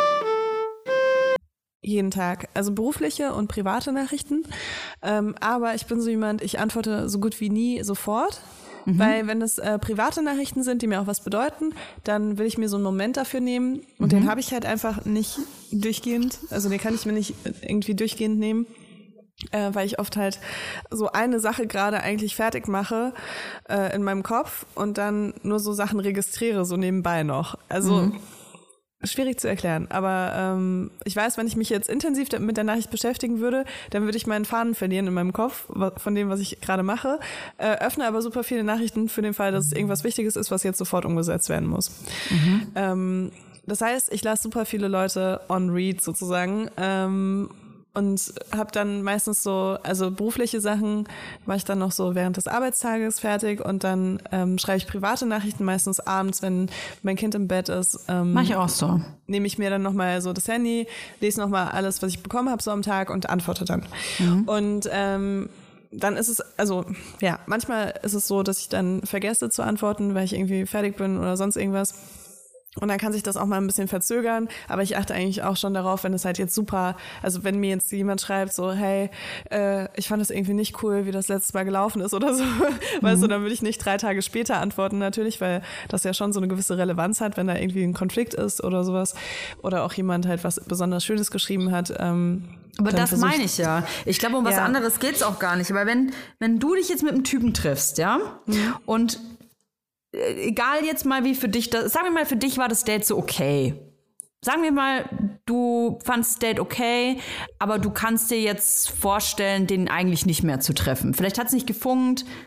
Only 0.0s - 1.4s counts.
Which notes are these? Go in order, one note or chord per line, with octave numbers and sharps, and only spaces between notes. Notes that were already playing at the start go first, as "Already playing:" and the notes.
Already playing: D5
A4
C5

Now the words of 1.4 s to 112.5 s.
Jeden Tag. Also berufliche und private Nachrichten. Ähm, aber ich bin so jemand, ich antworte so gut wie nie sofort. Weil wenn es äh, private Nachrichten sind, die mir auch was bedeuten, dann will ich mir so einen Moment dafür nehmen. Und den habe ich halt einfach nicht durchgehend. Also den kann ich mir nicht irgendwie durchgehend nehmen. Äh, weil ich oft halt so eine Sache gerade eigentlich fertig mache äh, in meinem Kopf und dann nur so Sachen registriere, so nebenbei noch. Also schwierig zu erklären, aber ähm, ich weiß, wenn ich mich jetzt intensiv mit der Nachricht beschäftigen würde, dann würde ich meinen Faden verlieren in meinem Kopf von dem, was ich gerade mache. Äh, öffne aber super viele Nachrichten für den Fall, dass es irgendwas Wichtiges ist, was jetzt sofort umgesetzt werden muss. Ähm, das heißt, ich lasse super viele Leute on read sozusagen. Ähm, und habe dann meistens so, also berufliche Sachen mache ich dann noch so während des Arbeitstages fertig und dann ähm, schreibe ich private Nachrichten meistens abends, wenn mein Kind im Bett ist. Ähm, Mach ich auch so. nehme ich mir dann nochmal so das Handy, lese nochmal alles, was ich bekommen habe so am Tag und antworte dann. Und ähm, dann ist es, also ja, manchmal ist es so, dass ich dann vergesse zu antworten, weil ich irgendwie fertig bin oder sonst irgendwas. Und dann kann sich das auch mal ein bisschen verzögern, aber ich achte eigentlich auch schon darauf, wenn es halt jetzt super, also wenn mir jetzt jemand schreibt so, hey, äh, ich fand das irgendwie nicht cool, wie das letztes Mal gelaufen ist oder so, weißt du, dann würde ich nicht drei Tage später antworten natürlich, weil das ja schon so eine gewisse Relevanz hat, wenn da irgendwie ein Konflikt ist oder sowas oder auch jemand halt was besonders Schönes geschrieben hat. Ähm, Aber das meine ich ja. Ich glaube, um was Ja. anderes geht's auch gar nicht. Aber wenn, wenn du dich jetzt mit einem Typen triffst, ja, und äh, egal jetzt mal, wie für dich das, sagen wir mal, für dich war das Date so okay. Sagen wir mal, du fandst das Date okay, aber du kannst dir jetzt vorstellen, den eigentlich nicht mehr zu treffen. Vielleicht hat's nicht gefunkt,